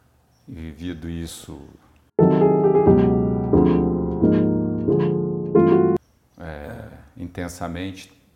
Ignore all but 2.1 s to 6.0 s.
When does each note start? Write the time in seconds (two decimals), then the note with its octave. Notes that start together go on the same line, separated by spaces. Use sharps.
2.19 C3 D#3 F#3 A4
2.41 G#4
2.64 G4
2.75 G#4
2.86 C#2 B2 F#3 G4
3.53 D2 D3 F3 G#3 C4
4.21 G#2 F3 A#3 D#4
4.88 D3 F3 G#3
5.55 G2 E3 A3 C4 F4
5.72 F#4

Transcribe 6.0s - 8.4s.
é, é. intensamente,